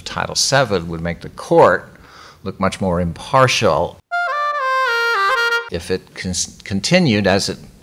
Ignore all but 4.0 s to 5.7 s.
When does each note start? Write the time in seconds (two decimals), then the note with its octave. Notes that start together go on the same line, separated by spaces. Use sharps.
4.12 F5
4.28 C5
4.33 D5
4.53 D5
4.61 C5
4.89 A#4
5.16 G4
5.30 C5
5.36 A#4
5.51 A#4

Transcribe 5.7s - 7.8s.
if it con- continued, as it